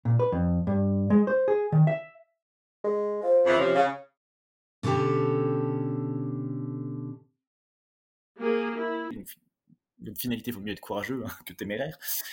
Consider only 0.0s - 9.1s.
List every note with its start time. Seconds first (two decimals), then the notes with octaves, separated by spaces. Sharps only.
0.05 A#2
0.19 B4
0.32 F2
0.67 G2
1.10 G#3
1.27 C5
1.48 G#4
1.72 D#3
1.87 E5
2.84 G#3
3.23 F4 C5
3.46 F2 C#3 E3
3.58 C3 F3 C#4
3.75 C#3 F5
4.83 B2 D3 C#4 G4 A4
8.39 A#3 G#4
8.77 E4